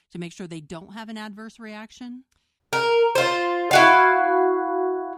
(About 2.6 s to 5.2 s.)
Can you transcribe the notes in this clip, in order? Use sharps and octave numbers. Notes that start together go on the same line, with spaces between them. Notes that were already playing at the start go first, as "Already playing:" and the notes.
A#4
F4 C5
E4 F#4 F5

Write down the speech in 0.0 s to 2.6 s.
to make sure they don't have an adverse reaction?